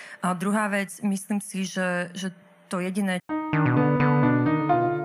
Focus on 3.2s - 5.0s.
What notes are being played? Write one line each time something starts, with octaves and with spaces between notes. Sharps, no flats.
D#4
D#3 D4
B2
D3 B3
D3 B3
B2 D4
D#3 D#4
D3
B2 F4
D3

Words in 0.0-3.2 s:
A druhá vec, myslím si, že, že to jediné,